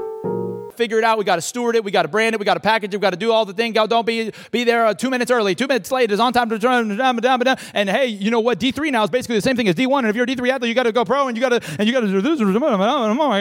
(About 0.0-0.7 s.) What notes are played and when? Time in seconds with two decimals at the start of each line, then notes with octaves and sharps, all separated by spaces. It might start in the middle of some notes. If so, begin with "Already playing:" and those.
Already playing: G4 A4
0.24 A#2 F#3 G#4 A#4